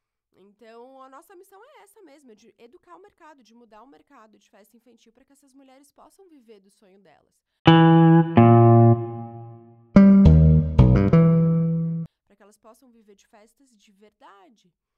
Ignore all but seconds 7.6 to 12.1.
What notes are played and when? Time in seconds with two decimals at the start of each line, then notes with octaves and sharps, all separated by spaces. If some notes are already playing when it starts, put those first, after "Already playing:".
7.67 E3
8.37 A#2
9.96 G3
10.25 D#2
10.78 B1
10.95 G2
11.13 E3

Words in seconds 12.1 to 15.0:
para que elas possam viver de festas de verdade.